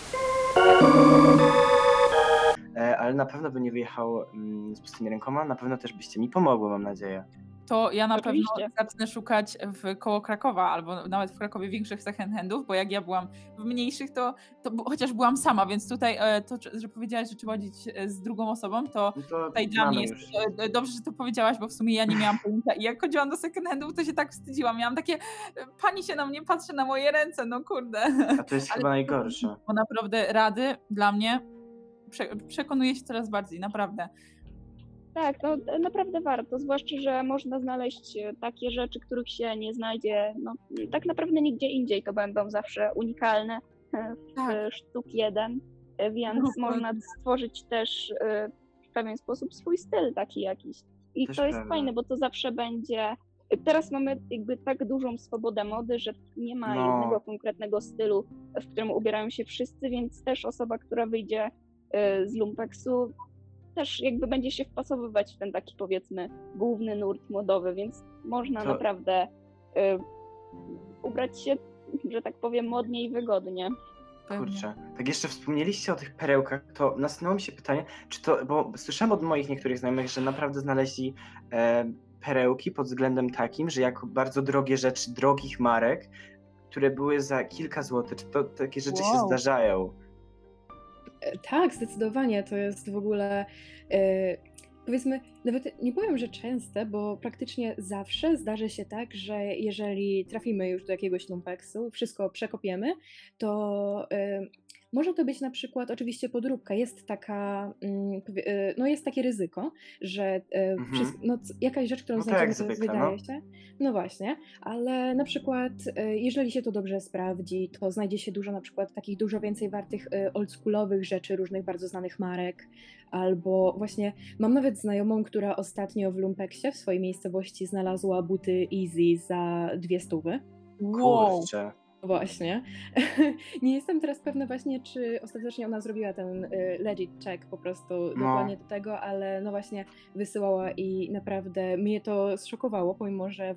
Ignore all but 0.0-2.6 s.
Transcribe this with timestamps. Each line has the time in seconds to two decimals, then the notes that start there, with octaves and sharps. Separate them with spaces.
0.13 C5
0.56 F#4 A#4 C#5 F5 F#5
0.81 D#3 B3 C4 D4 C#5 D6
1.38 B4 C#5 A5 D#6
2.12 A#4 D#5 G5 G#5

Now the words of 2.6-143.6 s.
e, ale na pewno by nie wyjechał um, z pustymi rękoma, na pewno też byście mi pomogły, mam nadzieję to ja na Oczywiście. pewno zacznę szukać w koło Krakowa albo nawet w Krakowie większych second handów, bo jak ja byłam w mniejszych, to, to chociaż byłam sama, więc tutaj e, to, że powiedziałaś, że trzeba chodzić e, z drugą osobą, to, no to tutaj dla mnie jest już. dobrze, że to powiedziałaś, bo w sumie ja nie miałam pojęcia i jak chodziłam do second handów, to się tak wstydziłam. Miałam takie, pani się na mnie patrzy na moje ręce, no kurde. A to jest chyba najgorsze. Bo naprawdę rady dla mnie przekonuje się coraz bardziej, naprawdę. Tak, to naprawdę warto, zwłaszcza, że można znaleźć e, takie rzeczy, których się nie znajdzie no, tak naprawdę nigdzie indziej. To będą zawsze unikalne e, w tak. sztuk jeden, e, więc no, można stworzyć też w pewien sposób swój styl taki jakiś. I też to jest pewne. fajne, bo to zawsze będzie. Teraz mamy jakby tak dużą swobodę mody, że nie ma no. jednego konkretnego stylu, w którym ubierają się wszyscy, więc też osoba, która wyjdzie z lumpeksu, też jakby będzie się wpasowywać w ten taki powiedzmy główny nurt modowy, więc można to... naprawdę y, ubrać się, że tak powiem, modnie i wygodnie. Kurczę, tak jeszcze wspomnieliście o tych perełkach, to nasunęło mi się pytanie, czy to, bo słyszałem od moich niektórych znajomych, że naprawdę znaleźli e, perełki pod względem takim, że jako bardzo drogie rzeczy, drogich marek, które były za kilka złotych, czy to takie rzeczy wow. się zdarzają? Tak, zdecydowanie. To jest w ogóle. E, powiedzmy, nawet nie powiem, że częste, bo praktycznie zawsze zdarzy się tak, że jeżeli trafimy już do jakiegoś lumpeksu, wszystko przekopiemy, to e, może to być na przykład oczywiście podróbka. Jest taka, mm, e, no jest takie ryzyko, że e, mhm. no, jakaś rzecz, którą no znajdziemy, to zwykle, wydaje no. się. No właśnie, ale na przykład e, jeżeli się to dobrze sprawdzi, to znajdzie się dużo na przykład takich dużo więcej wartych oldschoolowych rzeczy, różnych bardzo znanych marek, albo właśnie mam nawet znajomą, która ostatnio w Lumpeksie w swojej miejscowości znalazła buty Easy za dwie stówy. Wow. Kurczę. Właśnie. Nie jestem teraz pewna właśnie, czy ostatecznie ona zrobiła ten y, legit check po prostu no. dokładnie do tego, ale no właśnie wysyłała i naprawdę mnie to zszokowało, pomimo, że w